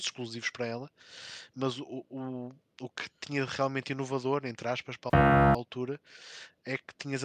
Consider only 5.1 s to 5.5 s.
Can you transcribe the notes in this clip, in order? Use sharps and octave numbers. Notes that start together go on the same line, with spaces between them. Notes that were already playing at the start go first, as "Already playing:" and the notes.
C#2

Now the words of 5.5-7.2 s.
a altura, é que tinhas